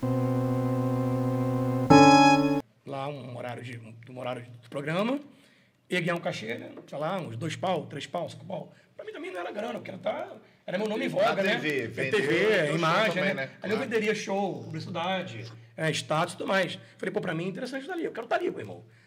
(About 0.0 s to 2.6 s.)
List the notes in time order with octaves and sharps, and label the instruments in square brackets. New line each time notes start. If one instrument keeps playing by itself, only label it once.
[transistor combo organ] B2 C4
[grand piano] D3 C#4 A4 [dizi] G#5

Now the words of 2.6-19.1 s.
Lá, um horário de, um horário de programa. Ia ganhar um cachê, né? Sei lá, uns dois pau, três pau, cinco pau. Pra mim também não era grana, porque era, tá, era meu nome em voga, né? TV, É TV, imagem, também, né? né? Ali eu Claro. venderia show, publicidade, é, status e tudo mais. Falei, pô, pra mim é interessante estar ali, eu quero estar ali, meu irmão.